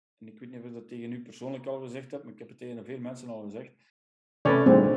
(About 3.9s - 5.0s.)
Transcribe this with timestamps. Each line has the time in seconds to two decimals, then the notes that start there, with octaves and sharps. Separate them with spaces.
4.45 C3 A3 C#4 B4 D5
4.66 A#2 D3 D#3 G3 A3 C4 G#4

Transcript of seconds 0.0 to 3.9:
en ik weet niet of ik dat tegen u persoonlijk al gezegd heb, maar ik heb het tegen veel mensen al gezegd,